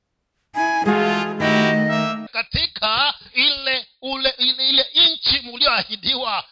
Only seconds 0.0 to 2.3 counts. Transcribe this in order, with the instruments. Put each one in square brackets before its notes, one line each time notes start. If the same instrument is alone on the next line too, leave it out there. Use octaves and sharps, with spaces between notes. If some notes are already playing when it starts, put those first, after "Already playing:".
[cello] E4 [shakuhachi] G#5
[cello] E3 [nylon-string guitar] G#3 F#4 [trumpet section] A3 F4 [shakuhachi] G#4
[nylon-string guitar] D#3 [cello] A3 [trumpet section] E4 F#4 G4 [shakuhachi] D#5
[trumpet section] A#3 D#4 E5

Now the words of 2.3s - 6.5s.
katika ile ule ile, ile nchi mlioahidiwa.